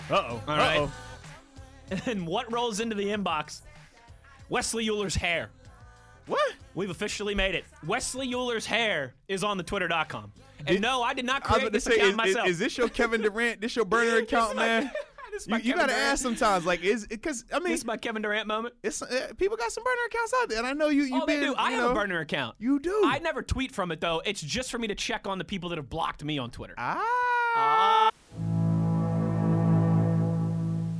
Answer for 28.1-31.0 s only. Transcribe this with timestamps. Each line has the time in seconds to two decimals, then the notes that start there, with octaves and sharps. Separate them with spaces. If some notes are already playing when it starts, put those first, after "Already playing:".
28.32 A1 E3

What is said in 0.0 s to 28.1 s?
Uh oh. All right. And what rolls into the inbox? Wesley Euler's hair. What? We've officially made it. Wesley Euler's hair is on the twitter.com. And no, I did not create this say, account is, is, myself. is this your Kevin Durant? This your burner account, man? This You, you gotta Durant. ask sometimes, like, is because I mean, this is my Kevin Durant moment. it's uh, people got some burner accounts out there, and I know you. You Oh, been, they do. I have know, a burner account. You do. I never tweet from it though. It's just for me to check on the people that have blocked me on Twitter. Ah.